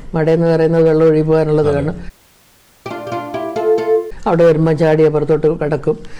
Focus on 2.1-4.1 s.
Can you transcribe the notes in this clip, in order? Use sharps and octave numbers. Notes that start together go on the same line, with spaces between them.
G4
D4 F4
G4
D4 F4
E4 G4
F4 A4
F4 A4